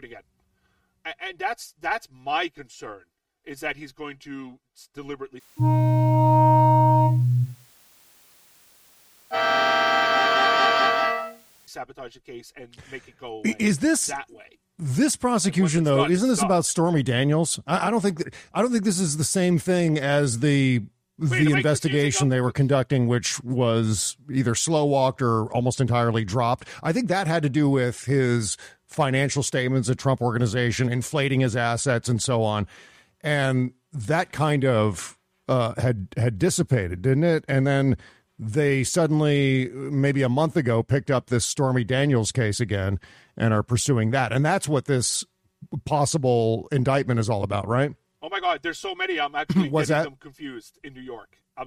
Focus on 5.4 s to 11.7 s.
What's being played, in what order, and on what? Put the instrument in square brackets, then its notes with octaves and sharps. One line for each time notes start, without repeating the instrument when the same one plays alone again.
[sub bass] B2 [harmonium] D#4
[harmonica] A#3 E5 G5